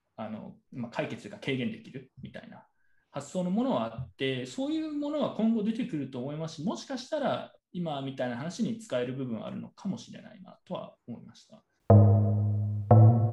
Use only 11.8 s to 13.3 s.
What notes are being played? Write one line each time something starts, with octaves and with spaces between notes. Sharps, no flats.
G#2
A2
A#2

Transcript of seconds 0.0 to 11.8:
あのまあ、解決が軽減できるみたいな発想のものはあって、そういうものは今後出てくると思いますし、もしかしたら今みたいな話に使える部分あるのかもしれないなとは思いました。